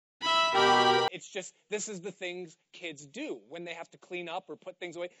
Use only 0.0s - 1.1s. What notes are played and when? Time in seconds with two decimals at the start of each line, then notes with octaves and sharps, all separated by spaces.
0.22 E5 B5
0.54 B2 G4 A#4 B5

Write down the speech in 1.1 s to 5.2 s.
It's just this is the things kids do when they have to clean up or put things away.